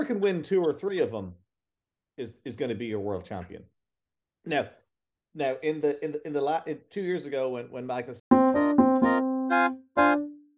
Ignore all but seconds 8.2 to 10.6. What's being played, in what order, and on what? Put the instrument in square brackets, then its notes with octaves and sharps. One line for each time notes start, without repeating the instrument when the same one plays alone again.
[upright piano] C4
[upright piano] D4 [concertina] F4 A#4 D#5
[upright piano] C4
[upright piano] C4 [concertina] F4 A#4 D#5
[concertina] F4 C5 F5 G#5
[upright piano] D4 [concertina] F4 C5 F5 G#5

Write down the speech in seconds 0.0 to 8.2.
can win two or three of them is is going to be your world champion. Now, now in the in the in the la- in, two years ago when when Magnus